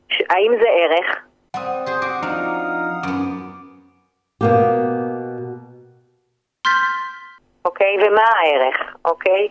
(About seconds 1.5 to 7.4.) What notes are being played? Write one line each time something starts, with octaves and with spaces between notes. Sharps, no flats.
G3 C4 F#5 D#6
G4 G#4 C5
F#4 D6
F3 D4 D#4 F5
F#2 B3 D6
B2 A#3 G4
C6 F6 G6 A6 B6